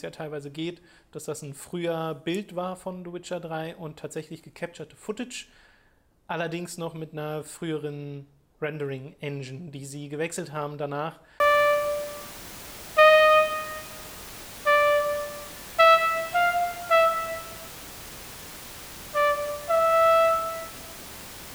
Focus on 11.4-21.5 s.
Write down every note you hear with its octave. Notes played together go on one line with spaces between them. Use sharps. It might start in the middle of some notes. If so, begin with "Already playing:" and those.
Already playing: D5
D#5
D5
E5
F5
E5
D5
E5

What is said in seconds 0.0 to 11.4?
ja teilweise geht, dass das ein früher Bild war von The Witcher 3 und tatsächlich gecapturete Footage, allerdings noch mit einer früheren Rendering Engine, die sie gewechselt haben danach,